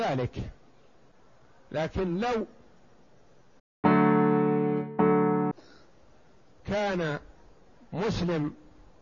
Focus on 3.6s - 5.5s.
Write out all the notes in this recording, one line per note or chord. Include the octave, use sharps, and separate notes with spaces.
D3 F#3 A3
D3 F#3 A3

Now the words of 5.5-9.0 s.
كان مسلم